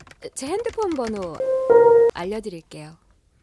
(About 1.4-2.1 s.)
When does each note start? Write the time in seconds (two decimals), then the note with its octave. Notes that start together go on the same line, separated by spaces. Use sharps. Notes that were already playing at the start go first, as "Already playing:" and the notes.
Already playing: C5
1.70 A#4